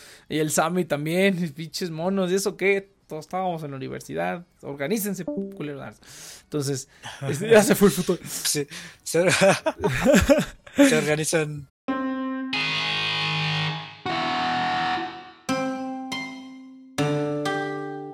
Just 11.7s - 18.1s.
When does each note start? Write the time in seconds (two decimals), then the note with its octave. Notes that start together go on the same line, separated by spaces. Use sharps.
11.88 C4
12.54 D#3 G#4
14.06 E4 F#4
15.49 C4
16.12 C6
16.98 D3
17.45 G4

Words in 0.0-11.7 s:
Y el Sammy también, pinches monos, ¿y eso qué? Todos estábamos en la universidad, organícense, culeros. Entonces, este, ya se fue el futuro. Sí. se organizan.